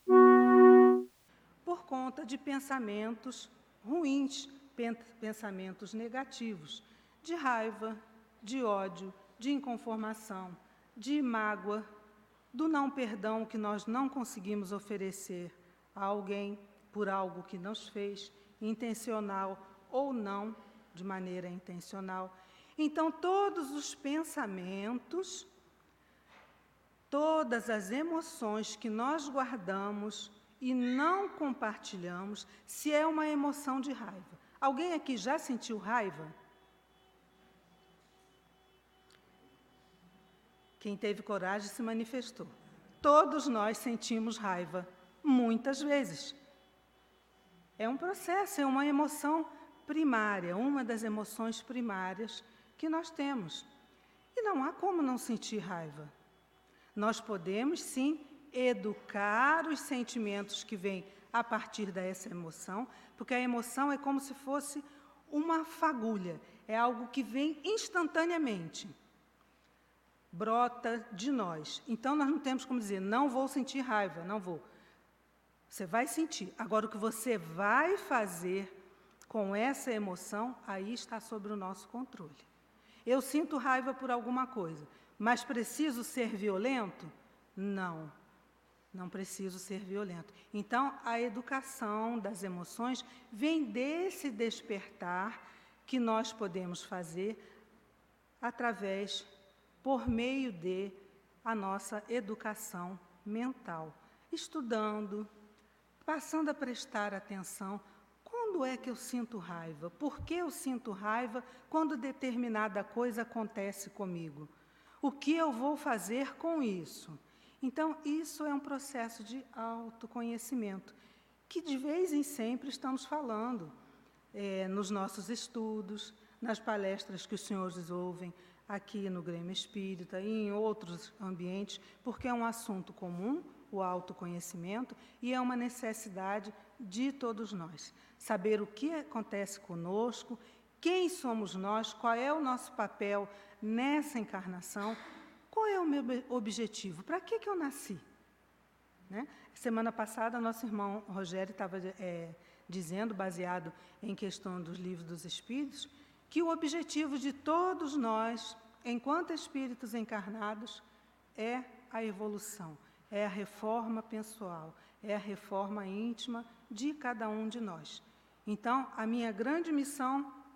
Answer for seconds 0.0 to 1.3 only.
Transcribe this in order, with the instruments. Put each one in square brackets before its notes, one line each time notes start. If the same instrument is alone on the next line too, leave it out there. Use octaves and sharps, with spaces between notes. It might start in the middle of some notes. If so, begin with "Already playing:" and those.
[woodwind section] B3 F#4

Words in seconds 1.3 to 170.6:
por conta de pensamentos ruins, pensamentos negativos, de raiva, de ódio, de inconformação, de mágoa, do não perdão que nós não conseguimos oferecer a alguém por algo que nos fez, intencional ou não, de maneira intencional. Então, todos os pensamentos, todas as emoções que nós guardamos e não compartilhamos, se é uma emoção de raiva. Alguém aqui já sentiu raiva? Quem teve coragem se manifestou. Todos nós sentimos raiva, muitas vezes. É um processo, é uma emoção primária, uma das emoções primárias que nós temos. E não há como não sentir raiva. Nós podemos sim educar os sentimentos que vêm a partir dessa emoção, porque a emoção é como se fosse uma fagulha, é algo que vem instantaneamente, brota de nós. Então nós não temos como dizer, não vou sentir raiva, não vou. Você vai sentir. Agora, o que você vai fazer com essa emoção, aí está sobre o nosso controle. Eu sinto raiva por alguma coisa, mas preciso ser violento? Não, não preciso ser violento. Então, a educação das emoções vem desse despertar que nós podemos fazer através, por meio de a nossa educação mental, estudando, passando a prestar atenção quando é que eu sinto raiva? Por que eu sinto raiva quando determinada coisa acontece comigo? O que eu vou fazer com isso? Então, isso é um processo de autoconhecimento, que de vez em sempre estamos falando é, nos nossos estudos, nas palestras que os senhores ouvem aqui no Grêmio Espírita e em outros ambientes, porque é um assunto comum, o autoconhecimento, e é uma necessidade de todos nós. Saber o que acontece conosco, quem somos nós, qual é o nosso papel nessa encarnação, qual é o meu objetivo, para que, que eu nasci. Né? Semana passada, nosso irmão Rogério estava é, dizendo, baseado em questão dos livros dos Espíritos, que o objetivo de todos nós, enquanto espíritos encarnados, é a evolução é a reforma pessoal, é a reforma íntima de cada um de nós. Então, a minha grande missão,